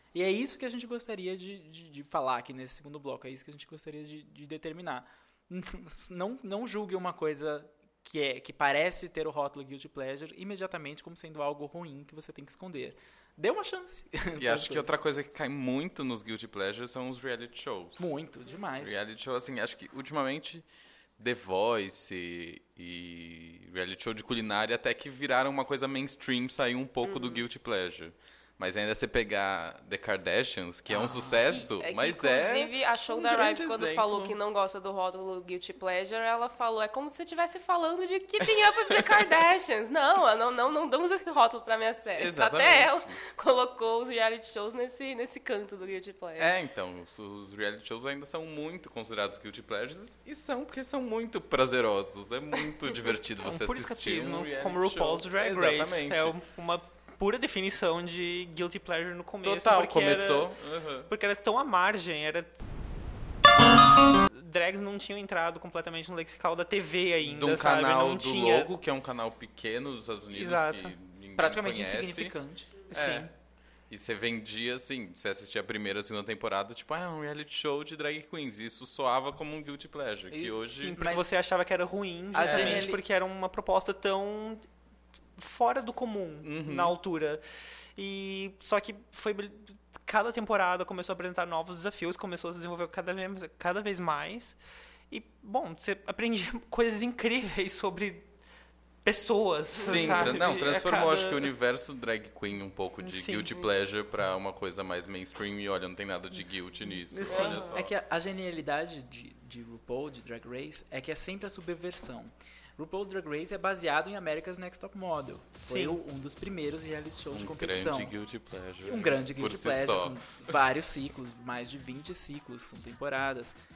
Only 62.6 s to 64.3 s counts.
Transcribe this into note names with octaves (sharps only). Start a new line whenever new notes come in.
D5 F5
C#3 A#3 B3 G#4 F5
D#6
C#4
G3 G4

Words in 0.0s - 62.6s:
E é isso que a gente gostaria de, de, de falar aqui nesse segundo bloco. É isso que a gente gostaria de, de determinar. Não, não julgue uma coisa que, é, que parece ter o rótulo Guilty Pleasure imediatamente como sendo algo ruim que você tem que esconder. Dê uma chance. E acho que outra coisa que cai muito nos Guilty Pleasures são os reality shows. Muito, demais. Reality show, assim, acho que ultimamente The Voice e, e reality show de culinária até que viraram uma coisa mainstream, saiu um pouco Uhum. do Guilty Pleasure. Mas ainda você pegar The Kardashians, que é um sucesso, É que, mas é. inclusive, a show um da Rhymes, quando exemplo. falou que não gosta do rótulo Guilty Pleasure, ela falou, é como se você estivesse falando de Keeping Up with the Kardashians. não, não, não, não damos esse rótulo pra minha série. Exatamente. Até ela colocou os reality shows nesse, nesse canto do Guilty Pleasure. É, então, os, os reality shows ainda são muito considerados guilty pleasures e são porque são muito prazerosos. É muito divertido É um você puro assistir um como RuPaul's. Drag Race. Exatamente. É um- uma pura definição de guilty pleasure no começo. Total, porque começou. Era, uhum. porque era tão à margem, era,